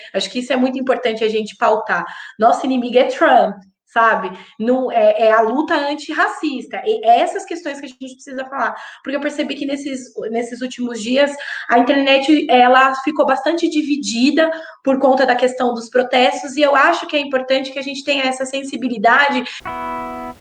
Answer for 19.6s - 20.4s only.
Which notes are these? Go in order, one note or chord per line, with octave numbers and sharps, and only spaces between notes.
B3 E4 F#4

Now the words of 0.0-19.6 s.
Acho que isso é muito importante a gente pautar. Nosso inimigo é Trump sabe? No, é, é, a luta antirracista. E é essas questões que a gente precisa falar. Porque eu percebi que nesses, nesses últimos dias a internet ela ficou bastante dividida por conta da questão dos protestos, e eu acho que é importante que a gente tenha essa sensibilidade